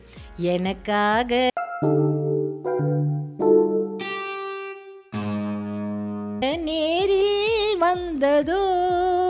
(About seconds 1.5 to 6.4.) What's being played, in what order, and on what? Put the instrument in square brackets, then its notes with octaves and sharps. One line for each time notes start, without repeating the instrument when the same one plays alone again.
[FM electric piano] F5 E6
D3 D#4 G4 A4
F#4 B4 F5 G5
D3
G3 D#4 F4 F#4 A4
[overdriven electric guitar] G4
G#2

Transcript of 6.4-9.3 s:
நேரில் வந்ததோ